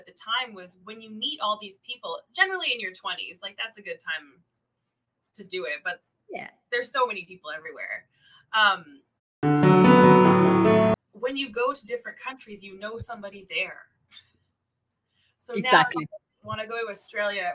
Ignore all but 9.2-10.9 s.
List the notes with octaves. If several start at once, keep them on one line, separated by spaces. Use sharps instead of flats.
D3
F#3
B3
F#3
A2
A2
A3